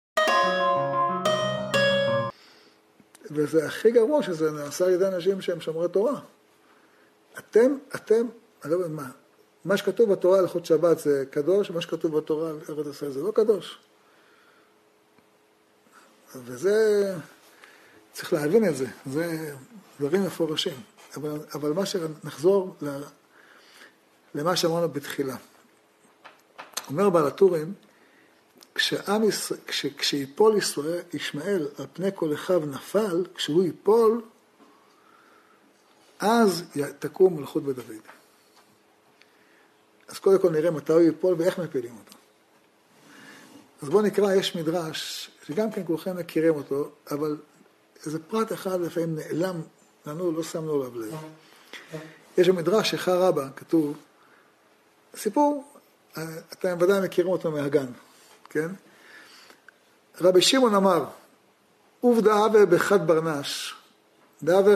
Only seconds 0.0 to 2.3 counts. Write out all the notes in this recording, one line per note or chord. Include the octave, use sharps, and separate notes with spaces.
D#5
F4 C#5
F#3
F4
C#3
F4
F#3
C2 D#5
C2
C2
C2 C#5
C2
A#2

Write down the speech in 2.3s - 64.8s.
וזה הכי גרוע שזה נעשה על ידי אנשים שהם שומרי תורה. אתם, אתם, אני לא יודע מה, מה שכתוב בתורה על חוד שבת זה קדוש, מה שכתוב בתורה על ארץ ישראל זה לא קדוש. וזה, צריך להבין את זה, זה דברים מפורשים. אבל, אבל מה שנחזור למה שאמרנו בתחילה. אומר בעל הטורים, כשעם כש, כשיפול ישראל, ישמעאל על פני כל אחיו נפל, כשהוא ייפול, אז תקום מלכות בדוד. אז קודם כל נראה מתי הוא ייפול ואיך מפילים אותו. אז בואו נקרא, יש מדרש, שגם כן כולכם מכירים אותו, אבל איזה פרט אחד לפעמים נעלם לנו, לא שמנו עליו לב. יש במדרש שחר רבא, כתוב, סיפור, אתם ודאי מכירים אותו מהגן, כן? רבי שמעון אמר, עובדא אבה בחד ברנש, דאבה